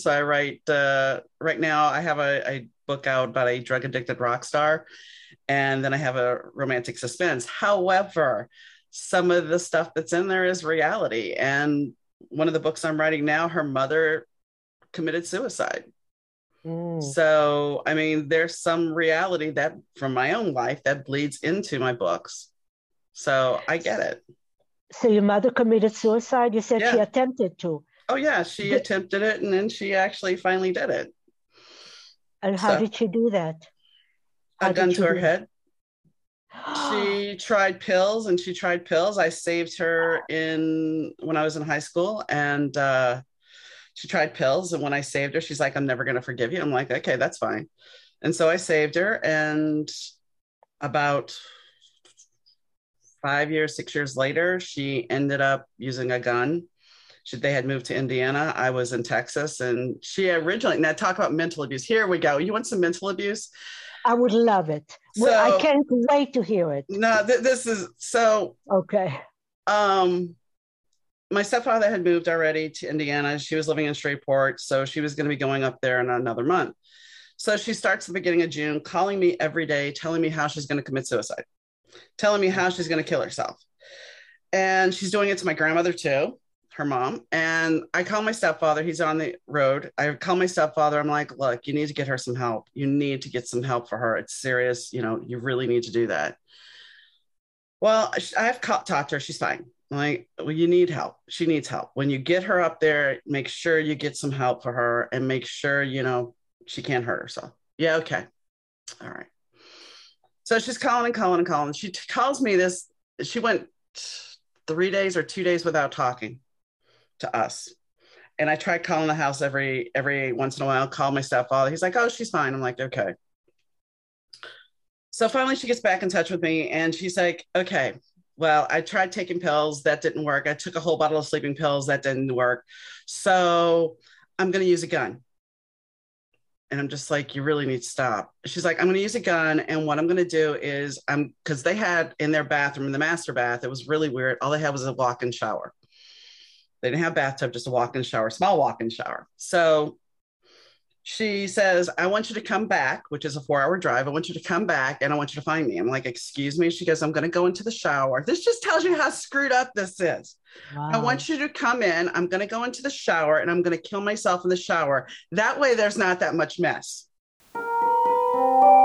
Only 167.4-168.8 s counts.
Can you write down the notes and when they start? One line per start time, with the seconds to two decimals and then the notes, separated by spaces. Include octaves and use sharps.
167.55 A#4
167.82 B4
168.05 B4
168.33 C4
168.62 D5